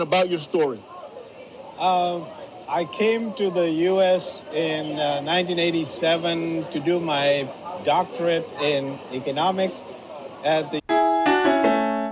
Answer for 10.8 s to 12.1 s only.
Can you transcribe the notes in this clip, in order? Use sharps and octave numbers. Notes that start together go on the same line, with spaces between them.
E4 G#4
D4 F#4
C#4 E4
A3 C#4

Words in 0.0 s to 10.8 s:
about your story? Uh, I came to the U.S. in uh, 1987 to do my doctorate in economics at the